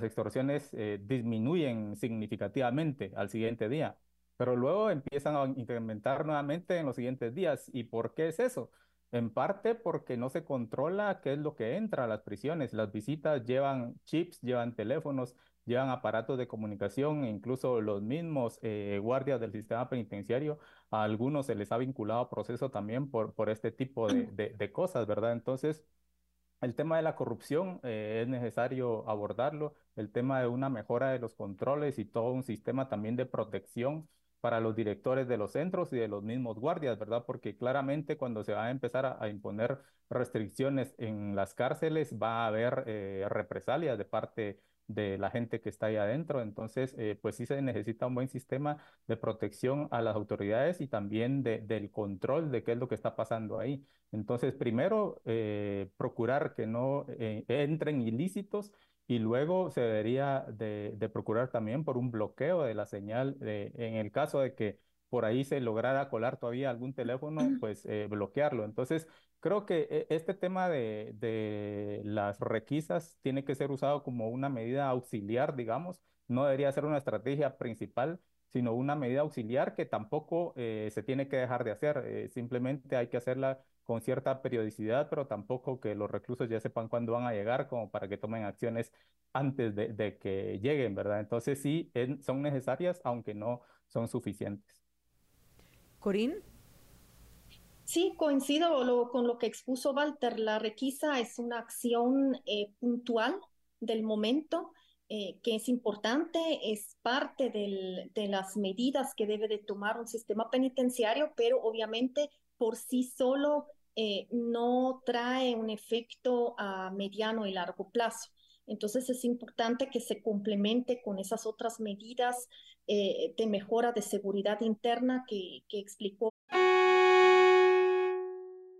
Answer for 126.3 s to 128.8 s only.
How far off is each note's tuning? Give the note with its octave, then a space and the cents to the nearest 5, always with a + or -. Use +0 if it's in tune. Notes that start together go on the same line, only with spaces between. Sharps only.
F#4 +0 G#5 +0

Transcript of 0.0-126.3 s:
extorsiones eh, disminuyen significativamente al siguiente día, pero luego empiezan a incrementar nuevamente en los siguientes días. ¿Y por qué es eso? En parte porque no se controla qué es lo que entra a las prisiones. Las visitas llevan chips, llevan teléfonos, llevan aparatos de comunicación, e incluso los mismos eh, guardias del sistema penitenciario, a algunos se les ha vinculado a proceso también por, por este tipo de, de cosas, ¿verdad? Entonces, el tema de la corrupción eh, es necesario abordarlo, el tema de una mejora de los controles y todo un sistema también de protección para los directores de los centros y de los mismos guardias, ¿verdad? Porque claramente cuando se va a empezar a, imponer restricciones en las cárceles va a haber eh, represalias de parte de la gente que está ahí adentro. Entonces, eh, pues sí se necesita un buen sistema de protección a las autoridades y también de, del control de qué es lo que está pasando ahí. Entonces, primero, eh, procurar que no eh, entren ilícitos y luego se debería de, de, procurar también por un bloqueo de la señal en el caso de que por ahí se lograra colar todavía algún teléfono, pues bloquearlo. Entonces, Creo que eh, este tema de, las requisas tiene que ser usado como una medida auxiliar, digamos, no debería ser una estrategia principal, sino una medida auxiliar que tampoco eh, se tiene que dejar de hacer, eh, simplemente hay que hacerla con cierta periodicidad, pero tampoco que los reclusos ya sepan cuándo van a llegar como para que tomen acciones antes de, que lleguen, ¿verdad? Entonces sí, son necesarias, aunque no son suficientes. Corín. Sí, coincido con lo que expuso Walter. La requisa es una acción eh, puntual del momento eh, que es importante, es parte de las medidas que debe de tomar un sistema penitenciario, pero obviamente por sí solo eh, no trae un efecto a mediano y largo plazo. Entonces es importante que se complemente con esas otras medidas eh, de mejora de seguridad interna que, explicó